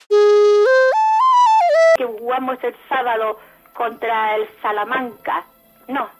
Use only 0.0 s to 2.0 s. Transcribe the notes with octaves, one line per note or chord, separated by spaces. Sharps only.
G#4
C5
A5
C6
B5
A5
F5
D5
E5